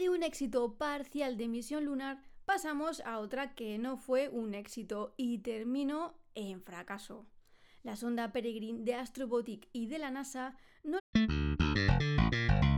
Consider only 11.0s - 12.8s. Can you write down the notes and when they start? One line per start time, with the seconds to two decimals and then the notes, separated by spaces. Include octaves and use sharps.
11.15 A3
11.28 D2
11.60 D2
11.75 G2
11.88 F1
12.00 D3
12.18 A1
12.32 A#2
12.48 G1
12.62 C#2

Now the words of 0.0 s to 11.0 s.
de un éxito parcial de misión lunar pasamos a otra que no fue un éxito y terminó en fracaso. La sonda Peregrine de Astrobotic y de la NASA no